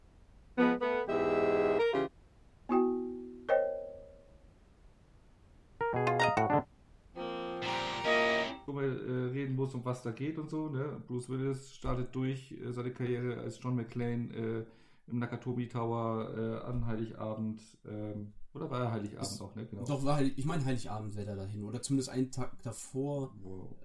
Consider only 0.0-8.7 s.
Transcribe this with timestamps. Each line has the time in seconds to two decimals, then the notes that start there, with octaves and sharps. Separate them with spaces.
0.58 F3 G#3 B3
0.81 A3 B3
1.08 E2 G#2 G#3 G4 E5
1.79 A#4
1.93 C#3 E3 F4 G4
2.69 B3 E4 F#4 G5
3.49 A#4 C5 C#5 D#5 G5
5.81 A#4
5.94 B2 G#4
6.07 F4
6.20 D#5 F5 A#5
6.37 A2 F#4
6.50 D3 G#3 D4
7.16 F3 A#3 C4
7.63 A#2 G3 G4 A#5
8.05 A#2 A#3 C#4 E4 D#5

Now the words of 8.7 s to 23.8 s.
rum äh, reden muss, um was da geht und so. Ne? Bruce Willis startet durch äh, seine Karriere als John McClane äh, im Nakatomi Tower äh, an Heiligabend. Ähm, oder war er Heiligabend das, auch, ne? Genau. Doch, war Heilig, ich meine Heiligabend wäre da dahin. Oder zumindest einen Tag davor. Wow.